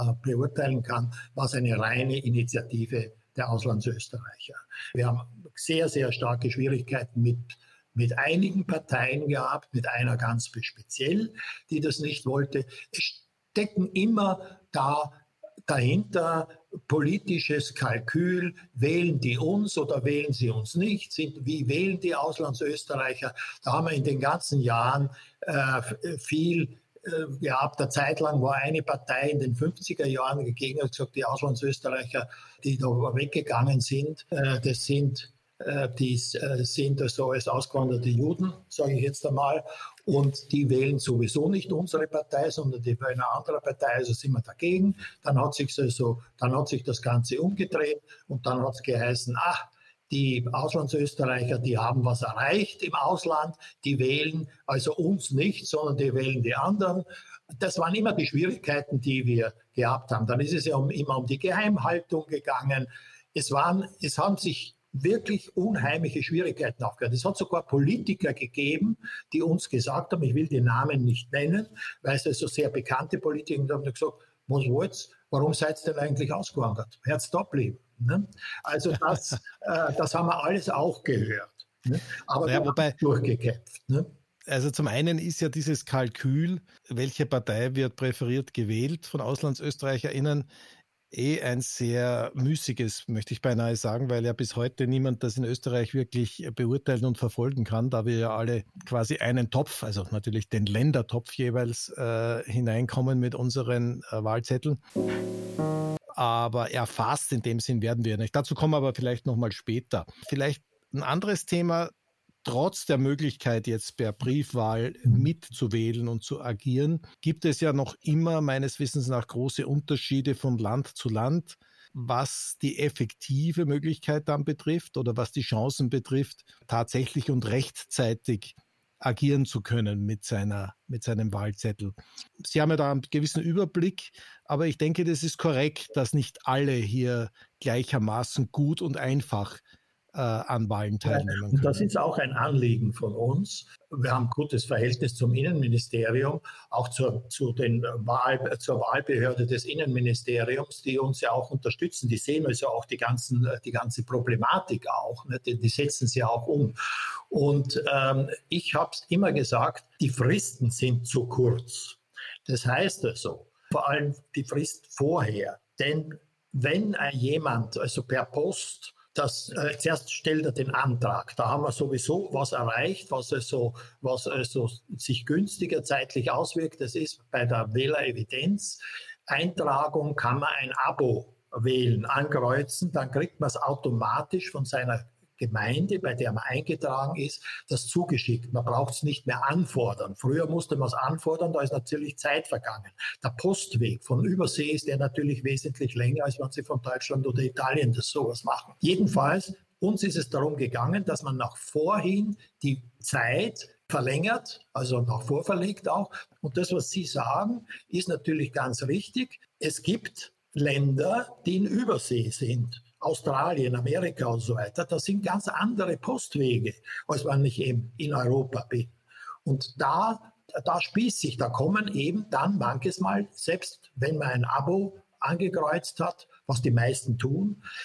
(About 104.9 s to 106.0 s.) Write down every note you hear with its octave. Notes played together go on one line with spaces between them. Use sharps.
A2 F#3 C4 D#4 F#4
D#3